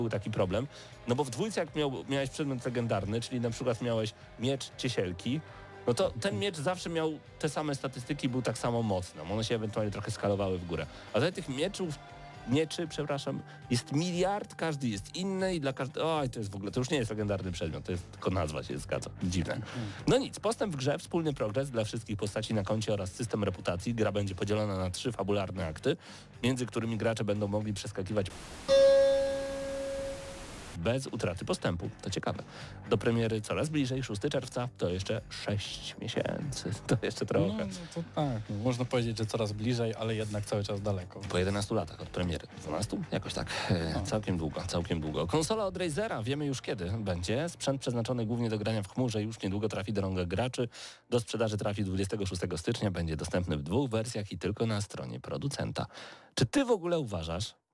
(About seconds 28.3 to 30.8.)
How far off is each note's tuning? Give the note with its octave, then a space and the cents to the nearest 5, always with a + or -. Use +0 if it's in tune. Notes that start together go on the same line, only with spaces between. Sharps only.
C#4 -25